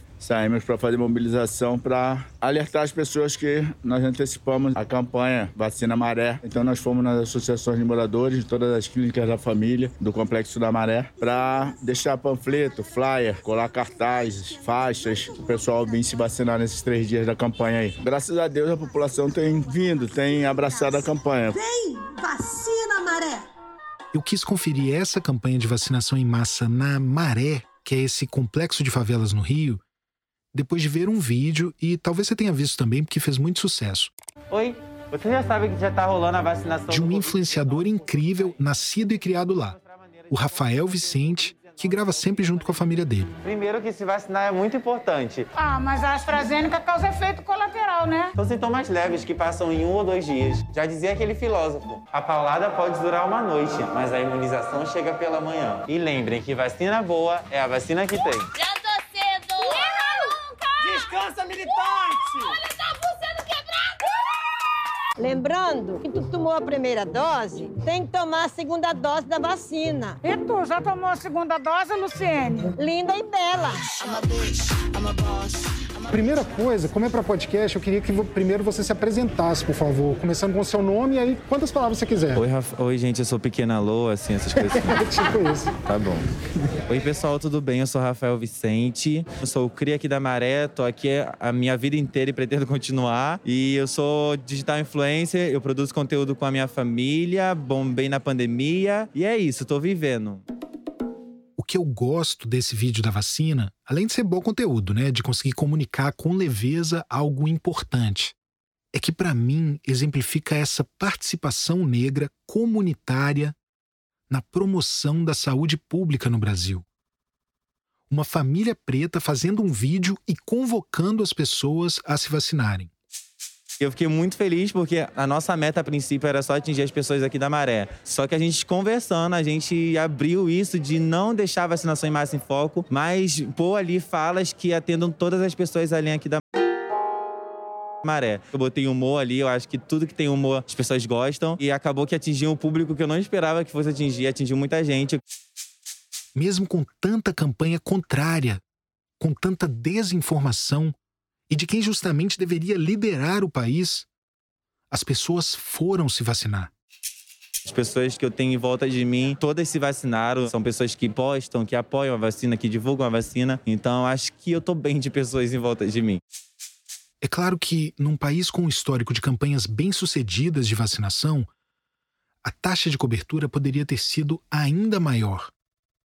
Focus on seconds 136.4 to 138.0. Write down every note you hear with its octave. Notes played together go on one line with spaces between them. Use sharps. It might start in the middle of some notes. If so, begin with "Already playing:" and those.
B3 F4 G4 A#4
G#3 A3 G#5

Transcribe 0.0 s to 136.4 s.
Saímos para fazer mobilização para alertar as pessoas que nós antecipamos a campanha Vacina Maré. Então nós fomos nas associações de moradores de todas as clínicas da família do Complexo da Maré para deixar panfleto, flyer, colar cartazes, faixas, o pessoal vir se vacinar nesses três dias da campanha aí. Graças a Deus a população tem vindo, tem abraçado a campanha. Vem, vacina Maré! Eu quis conferir essa campanha de vacinação em massa na Maré, que é esse complexo de favelas no Rio, depois de ver um vídeo e talvez você tenha visto também porque fez muito sucesso. Oi, você já sabe que já tá rolando a vacinação de um influenciador incrível, nascido e criado lá, o Rafael Vicente, que grava sempre junto com a família dele. Primeiro que se vacinar é muito importante. Ah, mas a AstraZeneca causa efeito colateral, né? São sintomas leves que passam em um ou dois dias. Já dizia aquele filósofo, a paulada pode durar uma noite, mas a imunização chega pela manhã. E lembrem que vacina boa é a vacina que tem. Já tô cedo! nunca! Descansa, militante! Olha, tá sendo quebrado! Lembrando que tu tomou a primeira dose, tem que tomar a segunda dose da vacina. E tu, já tomou a segunda dose, Luciene? Linda e bela. Primeira coisa, como é para podcast, eu queria que primeiro você se apresentasse, por favor. Começando com o seu nome e aí quantas palavras você quiser. Oi, Rafa... Oi gente, eu sou Pequena Lô, assim, essas coisas. tipo isso. Tá bom. Oi, pessoal, tudo bem? Eu sou Rafael Vicente. Eu sou o Cria aqui da Maré, tô aqui a minha vida inteira e pretendo continuar. E eu sou digital influencer, eu produzo conteúdo com a minha família, bombei na pandemia. E é isso, tô vivendo que eu gosto desse vídeo da vacina, além de ser bom conteúdo, né, de conseguir comunicar com leveza algo importante, é que para mim exemplifica essa participação negra comunitária na promoção da saúde pública no Brasil. Uma família preta fazendo um vídeo e convocando as pessoas a se vacinarem. Eu fiquei muito feliz porque a nossa meta a princípio era só atingir as pessoas aqui da Maré. Só que a gente conversando, a gente abriu isso de não deixar a vacinação em massa em foco, mas pôr ali falas que atendam todas as pessoas ali aqui da